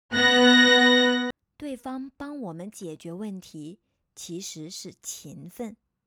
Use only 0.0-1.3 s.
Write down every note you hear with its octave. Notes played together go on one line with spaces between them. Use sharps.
B3 F#6 A#6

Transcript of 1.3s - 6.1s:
对方帮我们解决问题其实是勤奋，